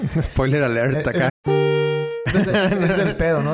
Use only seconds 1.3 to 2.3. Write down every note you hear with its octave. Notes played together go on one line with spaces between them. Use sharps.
D3 G4 A#4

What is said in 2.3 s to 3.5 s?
Ese es, el pedo, ¿no?